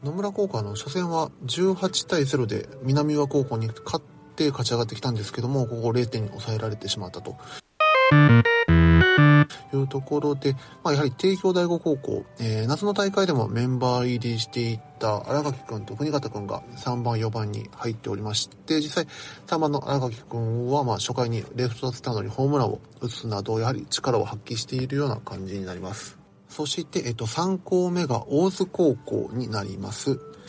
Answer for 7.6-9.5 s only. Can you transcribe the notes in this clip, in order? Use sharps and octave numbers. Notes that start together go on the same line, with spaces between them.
D#5
C5
D3
A#2
A#4
E2
F#4
D3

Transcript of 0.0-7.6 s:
野村高校の初戦は18対0で南和高校に勝って勝ち上がってきたんですけども、ここ0点に抑えられてしまったと